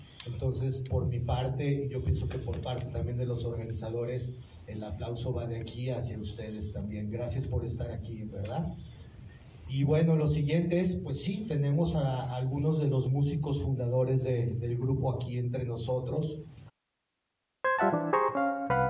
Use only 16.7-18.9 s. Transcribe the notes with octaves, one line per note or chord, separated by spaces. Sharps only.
C5 G#6
G3 F4 E5 F#5 A5
E3 D4
G4 G#4 C5 A#5 C#6
C#4 F5
C2 B4 F5 F#5 B5